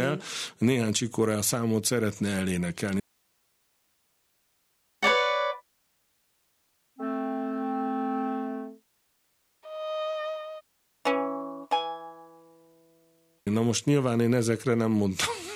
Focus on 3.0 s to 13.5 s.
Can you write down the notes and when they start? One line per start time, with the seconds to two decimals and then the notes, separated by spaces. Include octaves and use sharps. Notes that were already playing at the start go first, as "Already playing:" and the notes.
5.03 B4 C#5 D5 F#5
6.99 A3 C4
9.68 D#5
11.05 E3 C#4
11.71 E3 G#5